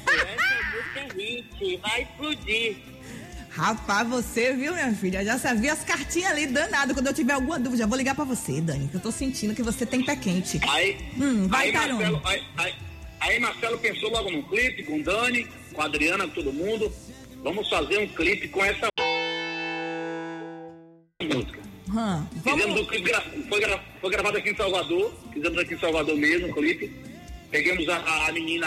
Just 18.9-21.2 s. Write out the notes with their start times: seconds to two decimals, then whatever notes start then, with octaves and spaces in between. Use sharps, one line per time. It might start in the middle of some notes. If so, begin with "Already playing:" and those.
18.99 E3 A4 B4 G5 A#5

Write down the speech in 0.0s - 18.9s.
Essa música é hit. Vai explodir. Rapaz, você viu, minha filha? Já sabia as cartinhas ali, danado. Quando eu tiver alguma dúvida, já vou ligar pra você, Dani, que eu tô sentindo que você tem pé quente. Aí, Hum, vai, aí. Marcelo, aí, aí, aí Marcelo pensou logo num clipe com Dani, com a Adriana, com todo mundo. Vamos fazer um clipe com essa